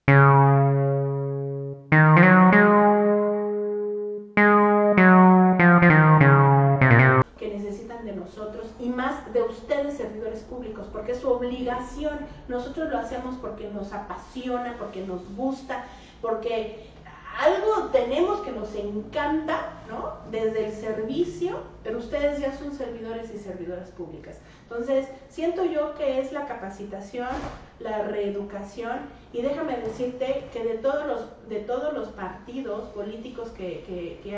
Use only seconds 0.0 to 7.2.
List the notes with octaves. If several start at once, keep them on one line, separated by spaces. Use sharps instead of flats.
C#3
D#3
F3
F#3
G#3
G#3
F#3
F3
F3
D#3
C#3
C3
A#2
C3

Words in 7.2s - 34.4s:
que necesitan de nosotros y más de ustedes servidores públicos, porque es su obligación. Nosotros lo hacemos porque nos apasiona, porque nos gusta, porque algo tenemos que nos encanta, ¿no? Desde el servicio, pero ustedes ya son servidores y servidoras públicas. Entonces, siento yo que es la capacitación, la reeducación, y déjame decirte que de todos los, de todos los partidos políticos que, que, que